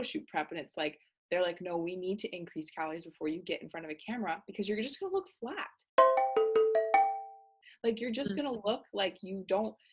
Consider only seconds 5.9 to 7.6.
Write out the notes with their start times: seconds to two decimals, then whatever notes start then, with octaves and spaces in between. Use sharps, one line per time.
5.98 C5 E5 C6
6.17 G5
6.37 A4
6.56 A4
6.75 E5
6.94 G5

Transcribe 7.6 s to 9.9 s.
Like you're just going to look like you don't